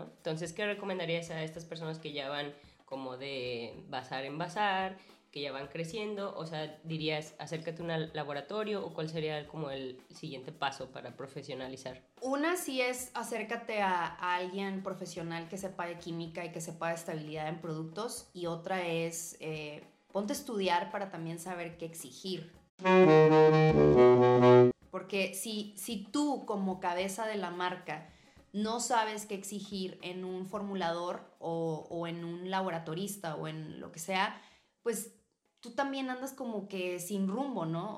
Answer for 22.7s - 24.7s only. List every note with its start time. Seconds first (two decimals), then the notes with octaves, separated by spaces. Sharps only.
22.82 F#3
23.05 D#3
23.27 D#3
23.50 D#3
23.72 D2
23.94 B2
24.17 B2
24.38 B2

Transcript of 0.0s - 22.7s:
Entonces, ¿qué recomendarías a estas personas que ya van como de bazar en bazar, que ya van creciendo? O sea, dirías, acércate a un laboratorio o cuál sería como el siguiente paso para profesionalizar? Una sí es acércate a, alguien profesional que sepa de química y que sepa de estabilidad en productos y otra es... Eh, ponte a estudiar para también saber qué exigir.